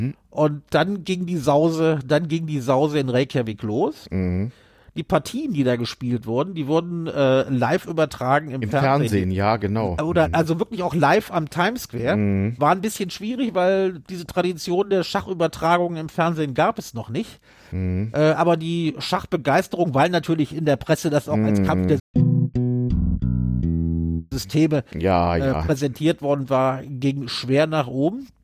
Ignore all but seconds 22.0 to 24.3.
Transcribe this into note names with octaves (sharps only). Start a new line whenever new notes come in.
B2 D#3 F3 B3
B2
E1 B1
B1
E2